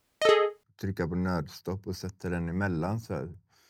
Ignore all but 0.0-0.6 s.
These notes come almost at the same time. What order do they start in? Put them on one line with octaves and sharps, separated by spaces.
D#5 A4 G#4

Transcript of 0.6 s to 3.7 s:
trycka på nödstopp och sätta den emellan så här,